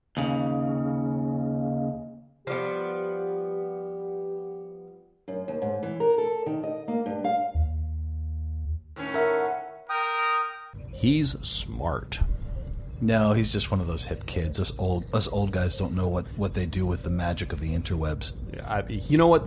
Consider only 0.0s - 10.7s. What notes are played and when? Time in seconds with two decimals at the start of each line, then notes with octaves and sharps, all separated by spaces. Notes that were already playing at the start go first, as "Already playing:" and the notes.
0.17 D#2 C#3
2.47 F3 G3 B3 G4
5.28 F#2
5.48 D#2
5.62 G#2
5.83 E3
6.00 A#4
6.18 A4
6.46 D#3
6.63 D#5
6.88 A#3
7.06 G2
7.24 F5
7.54 D#2
8.96 A2 D#3 C#4
9.14 A#4 E5 F#5
9.89 A#4 G5 D#6